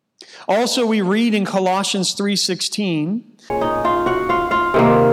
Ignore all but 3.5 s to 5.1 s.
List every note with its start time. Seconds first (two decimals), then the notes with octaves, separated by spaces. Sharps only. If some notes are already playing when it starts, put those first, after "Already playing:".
Already playing: A#2 G#3 C#4 C#5
3.61 D#4 D#5
3.85 F4 F5
4.06 F#4 F#5
4.29 F4 F5
4.51 F4 F5
4.74 C3 D#3 A#3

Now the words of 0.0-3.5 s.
Also, we read in Colossians 3:16,